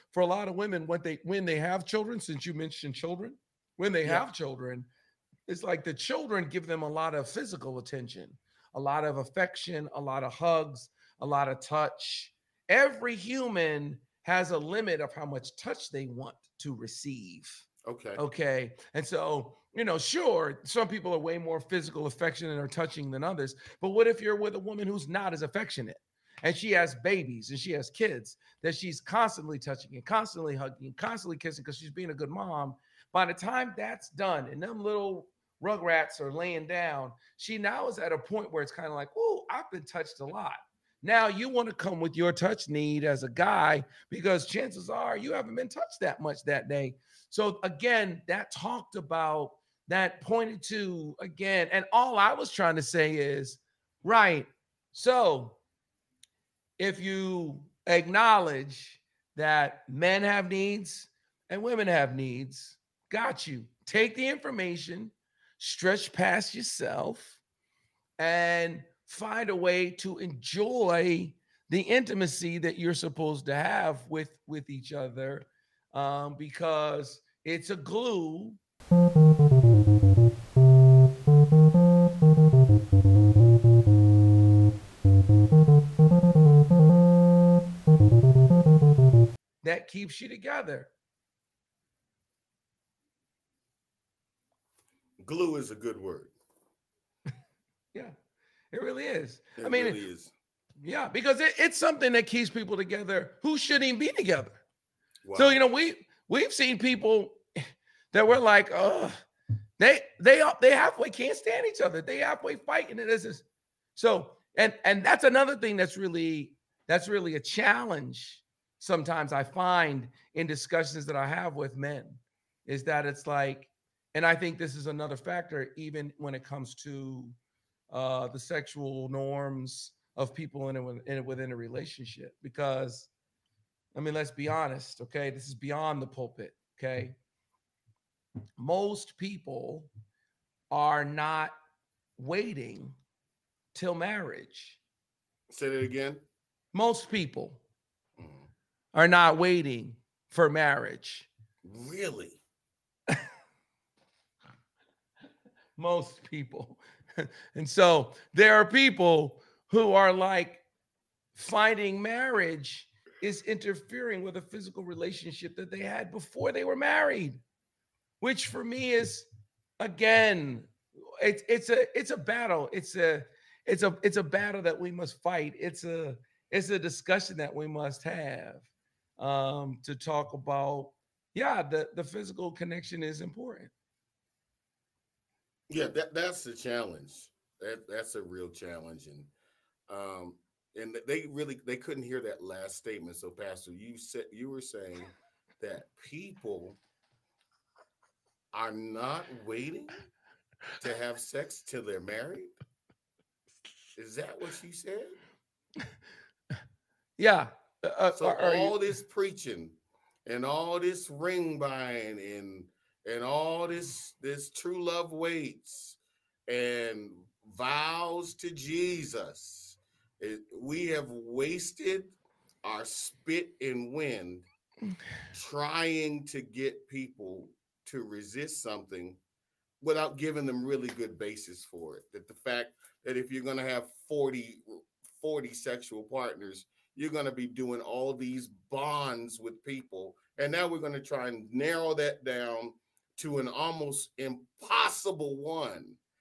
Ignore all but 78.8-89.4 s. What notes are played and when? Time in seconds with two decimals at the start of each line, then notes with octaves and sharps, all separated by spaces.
78.91 F3
79.15 D#3
79.39 D3
79.51 C3
79.63 A#2
79.74 G#2
79.87 G#2
80.02 G2
80.17 A#2
80.56 C3
81.27 D3
81.52 D#3
81.74 F3
82.22 D#3
82.37 D#3
82.53 C3
82.69 G#2
82.92 G2
83.04 G2
83.16 G#2
83.35 G#2
83.40 A#2
83.64 A#2
83.86 G#2
85.04 G2
85.29 G#2
85.52 D#3
85.68 D3
85.99 D#3
86.11 F3
86.23 F3
86.35 D#3
86.46 D3
86.70 F3
86.79 D#3
86.89 F3
87.87 D#3
88.00 G#2
88.11 A#2
88.23 C3
88.35 C3
88.50 F3
88.66 D#3
88.81 D3
88.98 C3
89.13 A#2